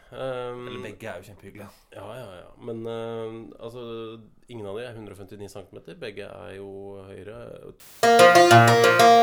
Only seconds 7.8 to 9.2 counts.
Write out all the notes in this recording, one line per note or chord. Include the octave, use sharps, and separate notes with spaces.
A#3
F3
F4
A#2
A#3
F3
A#3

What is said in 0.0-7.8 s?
Um, Eller begge er jo kjempehyggelige. Ja, ja, ja. Men uh, altså Ingen av de er 159 cm. Begge er jo høyere.